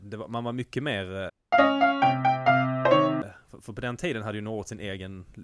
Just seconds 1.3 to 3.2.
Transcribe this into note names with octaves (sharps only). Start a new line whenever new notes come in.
F5
C#4 D#5
F5
C3 G5
G5
C3 F5
C5
D#3 C#5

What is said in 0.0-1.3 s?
det var, man var mycket mer,